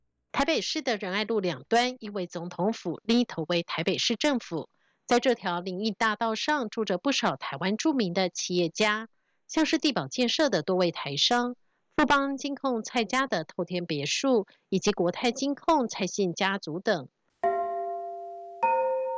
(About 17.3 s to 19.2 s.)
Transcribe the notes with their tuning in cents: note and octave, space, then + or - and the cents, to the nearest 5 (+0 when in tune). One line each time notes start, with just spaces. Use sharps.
G4 +0 F5 -25
C5 +0 A#5 -25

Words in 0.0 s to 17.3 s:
台北市的仁爱路两端，一为总统府，另一头为台北市政府。在这条林荫大道上，住着不少台湾著名的企业家。像是地保建设的多位台商、富邦金控蔡家的透天别墅，以及国泰金控蔡姓家族等，